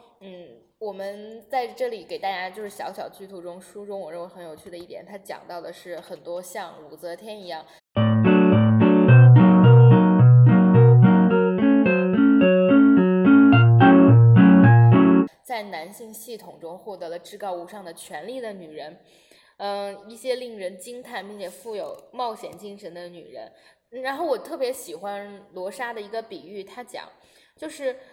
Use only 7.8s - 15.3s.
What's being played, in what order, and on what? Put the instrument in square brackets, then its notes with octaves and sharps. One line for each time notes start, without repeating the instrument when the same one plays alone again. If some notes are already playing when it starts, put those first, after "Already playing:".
[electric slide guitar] A2 D5
F#3 A3 D4
A2 D5
F#3 A3 D4
B2 C5
F#3 A#3 D#4
B2 A#4
F#3 A#3 D#4
B2
F#3 A#3 D#4
B2 A#4
F#3 A#3 D#4
F#3 A#4
A3 C#4
F#3 C5
A3 C#4
F#3 C#5
A3 C#4
F#3
A3 C#4
A#2 F5
F#3 A3 C#4 E4 G5
A#2
F#3 A3 C#4 E4
A#2 G#5
F#3 A3 C#4 E4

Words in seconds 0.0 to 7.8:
嗯，我们在这里给大家就是小小剧图中，书中我认为很有趣的一点，它讲到的是很多像武则天一样，